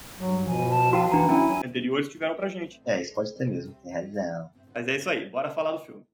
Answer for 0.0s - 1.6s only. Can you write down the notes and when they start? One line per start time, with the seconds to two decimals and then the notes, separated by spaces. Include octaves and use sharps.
0.20 G2 F#3
0.47 B2 F3 G#5
0.69 A5
0.93 F#4 F5 G5 A5
1.11 F#1 E3 D4 F#5 A#5
1.29 F#3 C#4 E4 G#5